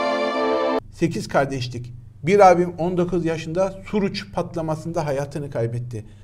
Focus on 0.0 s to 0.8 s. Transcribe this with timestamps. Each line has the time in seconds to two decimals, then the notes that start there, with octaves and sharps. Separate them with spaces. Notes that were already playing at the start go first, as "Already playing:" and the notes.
Already playing: A3 C4 F4 D5
0.35 C4 E4 A4